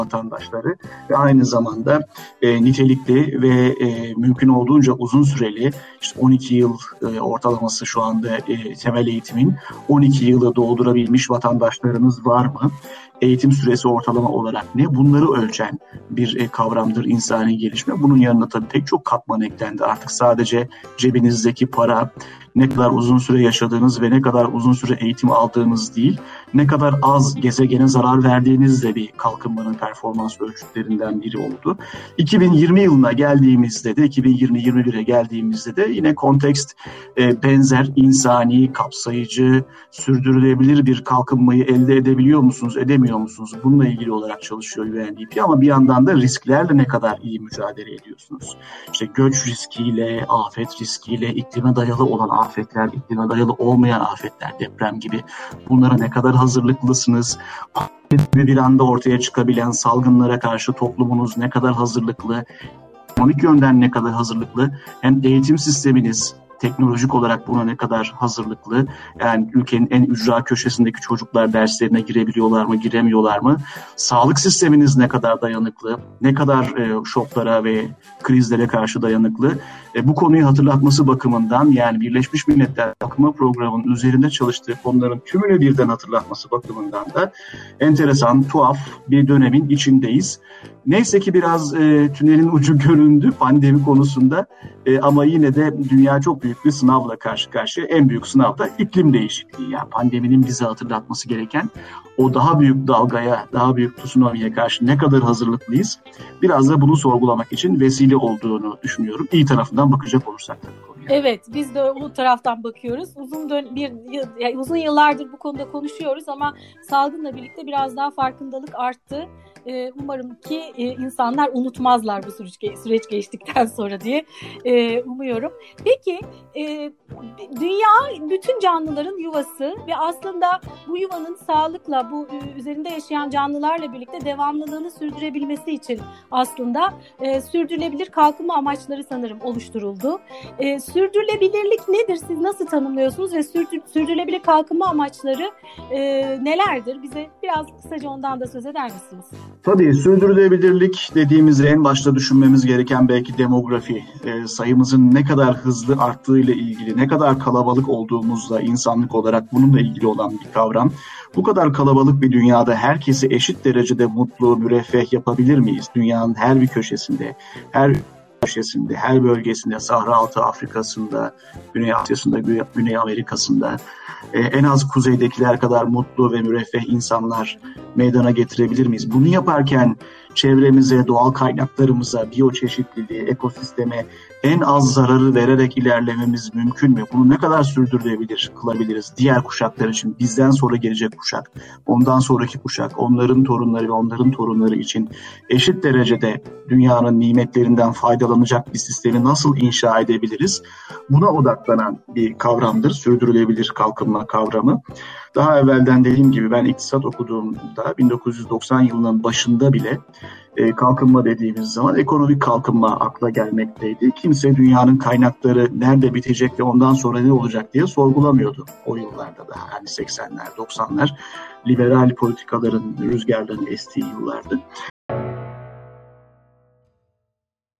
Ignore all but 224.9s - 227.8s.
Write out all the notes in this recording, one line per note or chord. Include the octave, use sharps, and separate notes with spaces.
B1 A3 F#4 C#5 E5